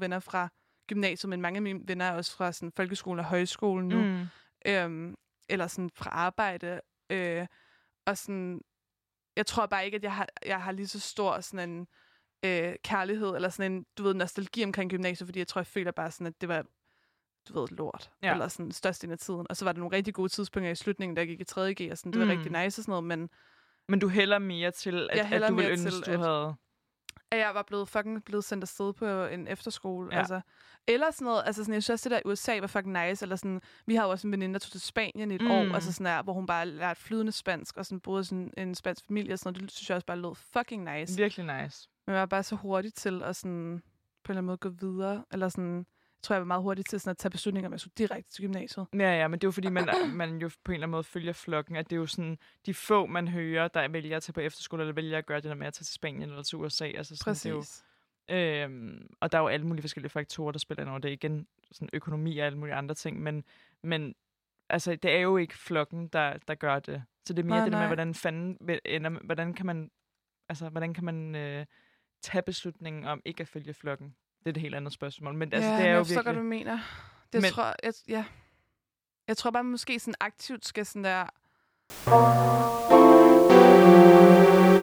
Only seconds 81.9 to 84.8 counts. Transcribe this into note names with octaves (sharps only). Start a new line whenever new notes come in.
B2 A#3 D5
F3 C4 E4 A4 C#6
F#3 B3 G4 G5
F3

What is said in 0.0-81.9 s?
venner fra gymnasiet, men mange af mine venner er også fra sådan, folkeskolen og højskolen nu Mm. øhm, eller sådan fra arbejde. Øh, og sådan, jeg tror bare ikke, at jeg har, jeg har lige så stor sådan en øh, kærlighed, eller sådan en, du ved, nostalgi omkring gymnasiet, fordi jeg tror, jeg føler bare sådan, at det var, du ved, lort. Ja. Eller sådan størstedelen af tiden. Og så var der nogle rigtig gode tidspunkter i slutningen, der gik i 3.G, og sådan, det var Mm. rigtig nice og sådan noget, men Men du hælder mere til, at, at du ville ønske, til, du at- havde... at jeg var blevet fucking blevet sendt afsted på en efterskole. Ja. Altså. Eller sådan noget, altså sådan, jeg synes også, det der i USA var fucking nice. Eller sådan, vi har jo også en veninde, der tog til Spanien i et Mm. år, altså sådan der, hvor hun bare lærte flydende spansk, og sådan boede sådan en spansk familie, og sådan noget. Det synes jeg også bare lød fucking nice. Virkelig nice. Men jeg var bare så hurtig til at sådan, på en eller anden måde gå videre. Eller sådan, tror, jeg var meget hurtig til sådan at tage beslutninger om, jeg skulle direkte til gymnasiet. Ja, ja, men det er jo fordi, man, man jo på en eller anden måde følger flokken, at det er jo sådan, de få, man hører, der vælger at tage på efterskole, eller vælger at gøre det der med at tage til Spanien eller til USA. Altså sådan, det er jo, Præcis. Øhm, og der er jo alle mulige forskellige faktorer, der spiller ind over det. Igen sådan økonomi og alle mulige andre ting, men, men altså, det er jo ikke flokken, der, der gør det. Så det er mere Nej, det der med, hvordan fanden ender, hvordan kan man, altså, hvordan kan man øh, tage beslutningen om ikke at følge flokken? Det er et helt andet spørgsmål. Men altså, ja, det er jo jeg forstår virkelig... du mener. Det Men- men... tror jeg, ja. Jeg tror bare, man måske sådan aktivt skal sådan der...